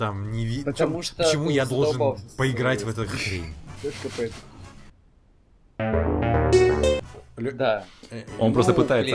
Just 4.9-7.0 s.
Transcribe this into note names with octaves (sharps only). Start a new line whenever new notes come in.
A2
E2
G1
A#2
D#2
F#4
D2
C5